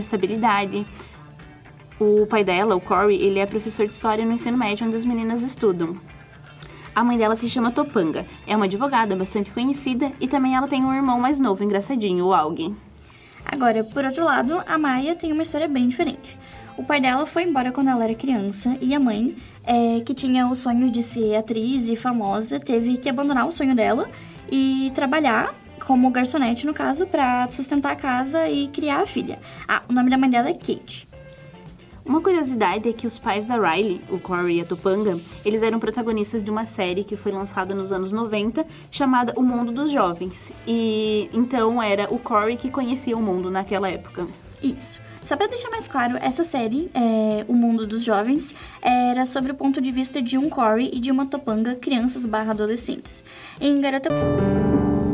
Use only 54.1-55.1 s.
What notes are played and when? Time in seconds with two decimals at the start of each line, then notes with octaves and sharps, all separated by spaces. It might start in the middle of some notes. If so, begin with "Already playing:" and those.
Already playing: D3 D5
54.21 E1
54.38 G3
54.55 D2
54.73 D3